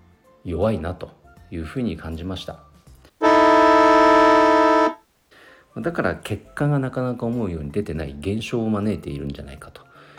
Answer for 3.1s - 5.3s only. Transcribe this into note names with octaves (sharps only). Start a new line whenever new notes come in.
D#4 E4 A4